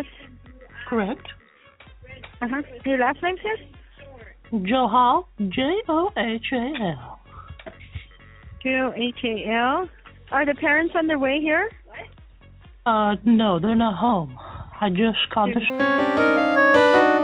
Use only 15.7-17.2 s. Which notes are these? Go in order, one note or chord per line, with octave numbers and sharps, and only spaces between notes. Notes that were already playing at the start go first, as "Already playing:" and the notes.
Already playing: C4
C#4 C#5
D4 G4
D#4 A#4
F5
C#5
D4 B4
D#4 F#4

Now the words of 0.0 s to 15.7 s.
S. Correct. Uh huh. Your last name, sir? Johal. J O H A L. J O H A L. Are the parents on their way here? Uh, no, they're not home. I just called the They're